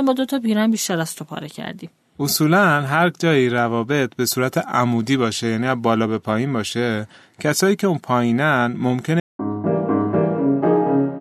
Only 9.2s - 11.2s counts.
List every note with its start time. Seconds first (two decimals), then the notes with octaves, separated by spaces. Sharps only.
9.39 G#2
9.64 E3 G3 A#3
9.89 G#2
10.13 E3 G3 A#3
10.38 C#3
10.62 F3 A#3 D#4 G#4
10.86 C#3